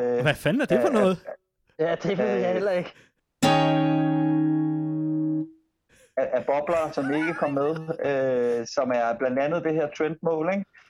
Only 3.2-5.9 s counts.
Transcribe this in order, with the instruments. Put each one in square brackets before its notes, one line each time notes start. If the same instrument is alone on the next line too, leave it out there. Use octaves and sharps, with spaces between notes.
[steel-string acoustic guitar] D#3 C#4 D#4 G#4 C#5 G5